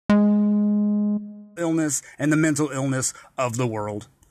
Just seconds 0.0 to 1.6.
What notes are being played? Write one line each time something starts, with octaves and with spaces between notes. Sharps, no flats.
G#3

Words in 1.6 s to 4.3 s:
illness and the mental illness of the world.